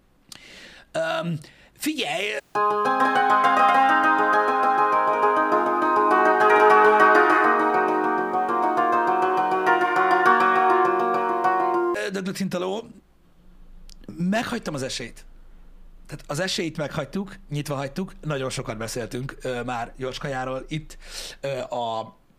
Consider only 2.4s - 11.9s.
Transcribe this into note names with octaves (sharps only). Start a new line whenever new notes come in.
G#3 G#5
G#3
C4 G#5
C4
G#5
C4 F#5
G#3
C4 F5
C4 D#5
F5
C4
D#4
D#4
G#3
G#3 G#5
C4 G#5
C4 G#5
G#3 G#5
G#3 A#4
G#3
A#4
G#3 G#4
D#4
G#3 F4
D#4
D#4
G#3
G#3 F#4
D#4
G#3 G#4
A#4
D#4 G#4
G#3 F#4
G#3
D#4 F#4
D#4 F4
D#4 F#4
A#3
D#4
F#3
D#4
A#3
F#3
F#3
A#3 F4
D#4 F#4
A#3 F4
D#4 C5
F#3
F#3
F#3
F#3
F4 A#4
F4
F#3
F4
A#3 F#4
F#3
F#3
F4
F#3
A#3
F#3
F4
F#3 F#4
F4
F4